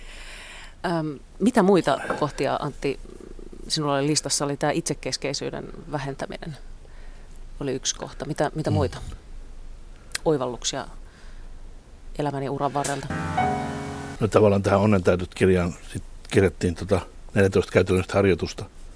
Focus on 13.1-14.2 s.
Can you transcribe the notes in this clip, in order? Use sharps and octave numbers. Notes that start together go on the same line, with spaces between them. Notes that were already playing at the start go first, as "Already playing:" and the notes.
Already playing: F#1 F2 D#3
D#2 C#3 G#3 F#5